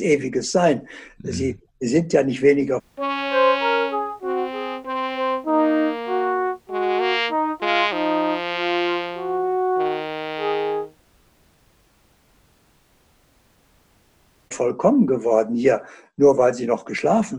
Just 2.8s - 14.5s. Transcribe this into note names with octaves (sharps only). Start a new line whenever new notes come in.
C#4 C#5
C5
A#4
G#4
C4 F#4
G#4
C4 C5
C5
A#3 D#4
F#4
G#3 F#4
A#3
D#4
G#3 F4
F3 D#4
F4
F#4
D#3
G#4